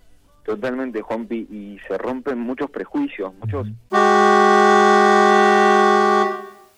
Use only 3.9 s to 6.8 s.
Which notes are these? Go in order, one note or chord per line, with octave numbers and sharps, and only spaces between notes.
G#3 F#4 G4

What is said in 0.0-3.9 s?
Totalmente, Juanpi, y se rompen muchos prejuicios, muchos,